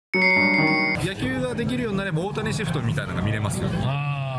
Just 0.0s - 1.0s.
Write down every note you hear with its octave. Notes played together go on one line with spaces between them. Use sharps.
F#3 C#7
C7
C#7
G2
D#3 C7
C#7